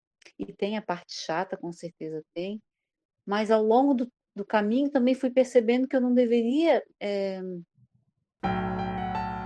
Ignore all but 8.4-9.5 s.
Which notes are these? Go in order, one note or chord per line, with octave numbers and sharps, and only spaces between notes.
B1 A2 F#3 G5
G5
F#5
A5